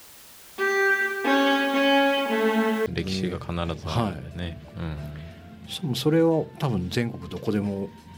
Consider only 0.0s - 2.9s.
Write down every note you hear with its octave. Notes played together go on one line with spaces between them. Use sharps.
G4
C#4
C#4
A3